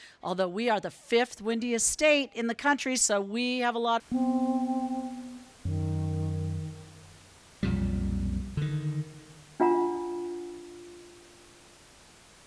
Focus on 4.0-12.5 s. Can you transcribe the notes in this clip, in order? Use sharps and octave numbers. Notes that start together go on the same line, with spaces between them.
B3 C4
F#2 D#3
B1 F2 A#2 G3
D3 D#3
D4 F4 F#5 A#5